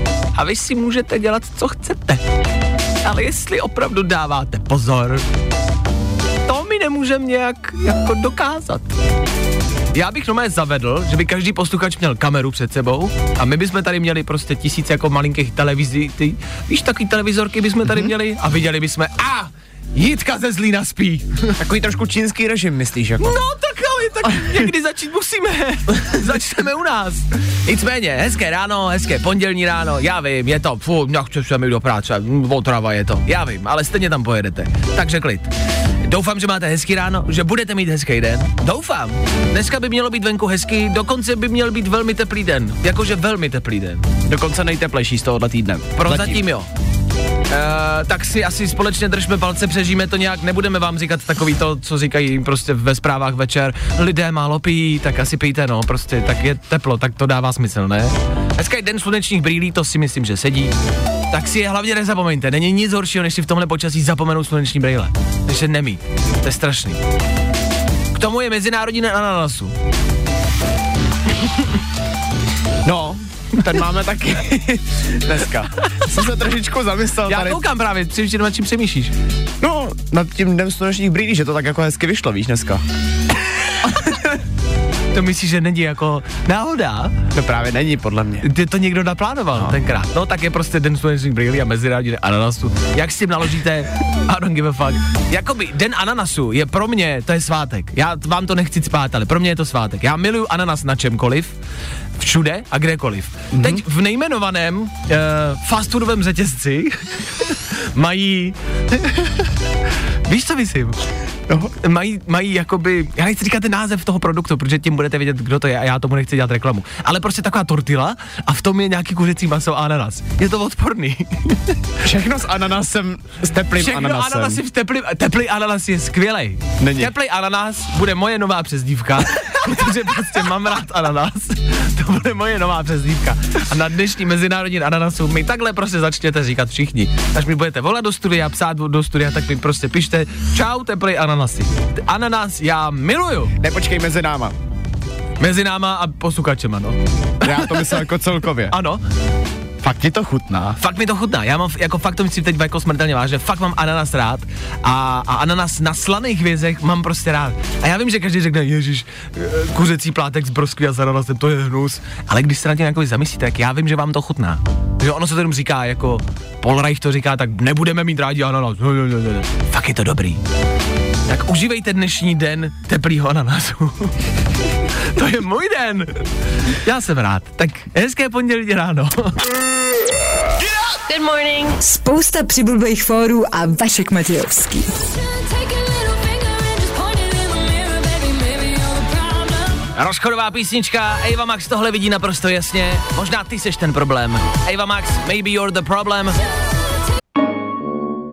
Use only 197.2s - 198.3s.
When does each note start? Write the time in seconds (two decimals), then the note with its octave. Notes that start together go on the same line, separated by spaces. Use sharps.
197.36 G#2 A#3 C#4 D4 D#5 C#6
197.80 D2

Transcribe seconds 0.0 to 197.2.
a vy si můžete dělat, co chcete. Ale jestli opravdu dáváte pozor, to mi nemůžeme nějak jako dokázat. Já bych normálně zavedl, že by každý posluchač měl kameru před sebou a my bychom tady měli prostě tisíc jako malinkých televizí, ty, víš, takový televizorky bychom tady měli a viděli bychom, a Jitka ze Zlína spí. Takový trošku čínský režim, myslíš, jako? No tak ale tak někdy začít musíme. Začneme u nás. Nicméně, hezké ráno, hezké pondělní ráno, já vím, je to, fu, nechci se mi do práce, otrava je to, já vím, ale stejně tam pojedete. Takže klid. Doufám, že máte hezký ráno, že budete mít hezký den. Doufám. Dneska by mělo být venku hezký, dokonce by měl být velmi teplý den. Jakože velmi teplý den. Dokonce nejteplejší z tohohle týdne. Prozatím jo. Uh, tak si asi společně držme palce, přežijeme to nějak, nebudeme vám říkat takový to, co říkají prostě ve zprávách večer, lidé málo pijí, tak asi pijte, no, prostě, tak je teplo, tak to dává smysl, ne? Dneska je den slunečních brýlí, to si myslím, že sedí. Tak si je hlavně nezapomeňte, není nic horšího, než si v tomhle počasí zapomenout sluneční brýle. než je nemít. To je strašný. K tomu je Mezinárodní den ananasu. No, ten máme taky dneska. Jsem se trošičku zamyslel Já tady. koukám právě, přemýšlím, nad čím přemýšlíš. No, nad tím dnem slunečních brýlí, že to tak jako hezky vyšlo, víš, dneska. To myslíš, že není jako náhoda? To právě není, podle mě. Ty to někdo naplánoval no. tenkrát. No tak je prostě den slunečních brýlí a mezinárodní den ananasu. Jak s tím naložíte? I don't give a fuck. Jakoby den ananasu je pro mě, to je svátek. Já vám to nechci spát, ale pro mě je to svátek. Já miluju ananas na čemkoliv, všude a kdekoliv. Mm-hmm. Teď v nejmenovaném uh, fast foodovém řetězci mají Víš, co myslím? No. Mají, mají jakoby, já nechci říkat ten název toho produktu, protože tím budete vědět, kdo to je a já tomu nechci dělat reklamu. Ale prostě taková tortila a v tom je nějaký kuřecí maso a ananas. Je to odporný. Všechno s ananasem, s teplým Všechno ananasem. ananasy v teplý, teplý ananas je skvělej. Není. Teplý ananas bude moje nová přezdívka, protože prostě mám rád ananas. To bude moje nová přezdívka. A na dnešní mezinárodní ananasu mi takhle prostě začněte říkat všichni. Až mi budete volat do studia, psát do studia, tak mi prostě pište, čau teplý ananasy. Ananas já miluju. Nepočkej mezi náma. Mezi náma a posukačema, no. Já to myslím jako celkově. Ano, Fakt ti to chutná. fakt mi to chutná. Já mám, jako fakt to myslím teď jako smrtelně vážně, fakt mám ananas rád a, a ananas na slaných hvězdech mám prostě rád. A já vím, že každý řekne, ježiš, eh, kuřecí plátek z broskví a s ananasem, to je hnus. Ale když se na tím jako zamyslíte, tak já vím, že vám to chutná. Že ono se to jenom říká, jako Paul Reich to říká, tak nebudeme mít rádi ananas. Fakt je to dobrý. Tak užívejte dnešní den teplýho ananasu. to je můj den. Já jsem rád. Tak hezké pondělí ráno. Good morning. Spousta přibulbých fórů a Vašek Matějovský. Rozchodová písnička, Ava Max tohle vidí naprosto jasně. Možná ty seš ten problém. Ava Max, maybe you're the problem.